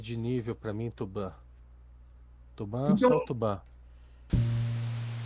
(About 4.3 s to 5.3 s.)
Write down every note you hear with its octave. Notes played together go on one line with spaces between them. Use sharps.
A#2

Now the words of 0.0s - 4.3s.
de nível pra mim, Tuban. Tuban, Então, só o Tuban.